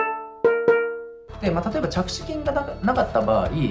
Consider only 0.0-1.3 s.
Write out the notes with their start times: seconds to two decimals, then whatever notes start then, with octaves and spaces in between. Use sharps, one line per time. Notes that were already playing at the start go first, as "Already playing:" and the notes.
Already playing: A4
0.45 A#4
0.68 A#4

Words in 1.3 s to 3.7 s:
で、まあ、例えば着手金がなかった場合